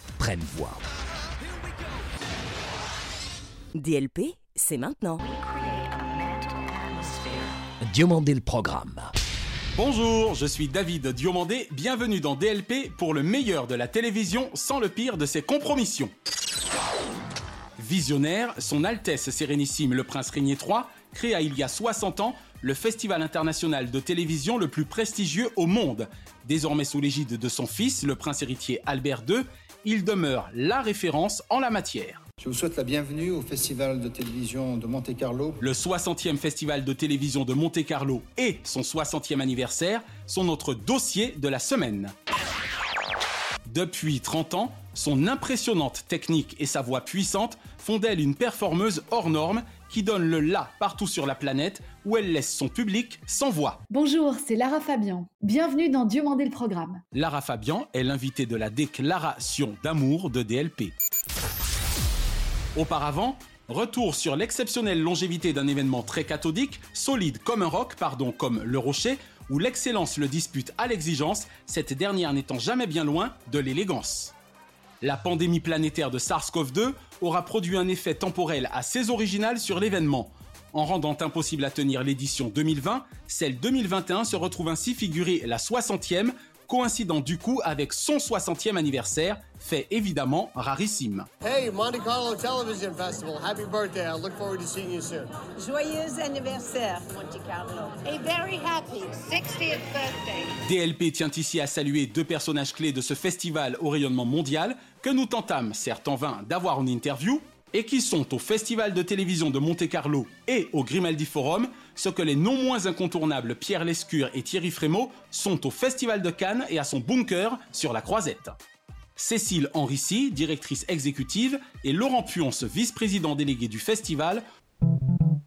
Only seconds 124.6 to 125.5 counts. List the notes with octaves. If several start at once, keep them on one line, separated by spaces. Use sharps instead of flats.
C3 E3
C3
F3
D3 E3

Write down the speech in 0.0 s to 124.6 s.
prennent voix. DLP, c'est maintenant. Diomandé le programme. Bonjour, je suis David Diomandé, bienvenue dans DLP pour le meilleur de la télévision sans le pire de ses compromissions. Visionnaire, son Altesse Sérénissime le Prince Régnier III créa il y a 60 ans le festival international de télévision le plus prestigieux au monde. Désormais sous l'égide de son fils, le prince héritier Albert II, il demeure la référence en la matière. Je vous souhaite la bienvenue au Festival de télévision de Monte-Carlo. Le 60e festival de télévision de Monte-Carlo et son 60e anniversaire sont notre dossier de la semaine. Depuis 30 ans, son impressionnante technique et sa voix puissante font d'elle une performeuse hors norme qui donne le la partout sur la planète où elle laisse son public sans voix. Bonjour, c'est Lara Fabian. Bienvenue dans Dieu mandé le programme. Lara Fabian est l'invitée de la déclaration d'amour de DLP. Auparavant, retour sur l'exceptionnelle longévité d'un événement très cathodique, solide comme un roc, pardon, comme le rocher, où l'excellence le dispute à l'exigence, cette dernière n'étant jamais bien loin de l'élégance. La pandémie planétaire de SARS-CoV-2 aura produit un effet temporel assez original sur l'événement. En rendant impossible à tenir l'édition 2020, celle 2021 se retrouve ainsi figurée la 60e, coïncidant du coup avec son 60e anniversaire, fait évidemment rarissime. Hey, Monte Carlo Television Festival. Happy birthday. I look forward to seeing you soon. Joyeux anniversaire, Monte Carlo. A very happy 60th birthday. DLP tient ici à saluer deux personnages clés de ce festival au rayonnement mondial que nous tentâmes, certes en vain, d'avoir en interview, et qui sont au Festival de télévision de Monte-Carlo et au Grimaldi Forum, ce que les non moins incontournables Pierre Lescure et Thierry Frémaux sont au Festival de Cannes et à son bunker sur la Croisette. Cécile Henrici, directrice exécutive, et Laurent Puonce, vice-président délégué du festival,